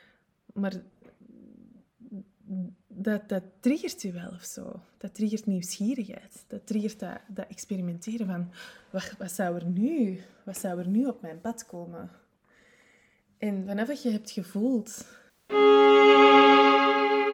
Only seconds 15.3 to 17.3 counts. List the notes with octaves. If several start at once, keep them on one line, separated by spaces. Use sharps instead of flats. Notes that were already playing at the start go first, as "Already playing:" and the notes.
C#4 G#4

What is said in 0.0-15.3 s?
Maar dat, dat triggert je wel of zo. Dat triggert nieuwsgierigheid. Dat triggert dat, dat experimenteren van... Wat, wat, zou er nu, wat zou er nu op mijn pad komen? En vanaf je hebt gevoeld